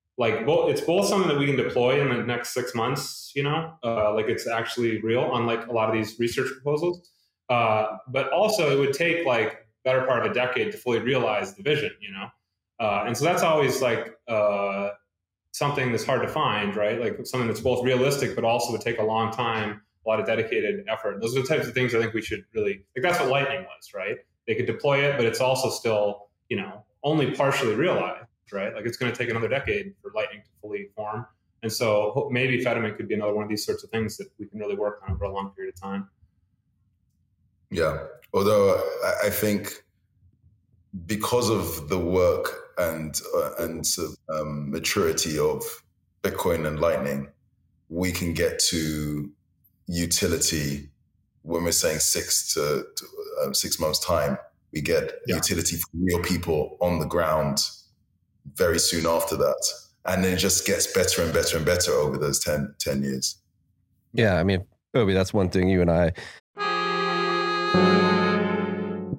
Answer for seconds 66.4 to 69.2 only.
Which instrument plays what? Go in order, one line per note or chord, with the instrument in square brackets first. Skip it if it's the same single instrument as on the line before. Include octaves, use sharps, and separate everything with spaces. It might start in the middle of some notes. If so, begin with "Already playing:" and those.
[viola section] F3 G4 [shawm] G#4
[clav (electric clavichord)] G2 F3 F#3 [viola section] G#3 A4